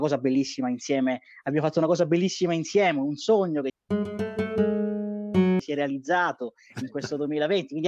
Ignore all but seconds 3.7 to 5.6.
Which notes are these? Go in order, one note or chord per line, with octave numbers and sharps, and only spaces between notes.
G#3
G#3
A3
A3
G#3
F#3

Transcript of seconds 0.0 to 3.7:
cosa bellissima insieme, abbiamo fatto una cosa bellissima insieme, un sogno che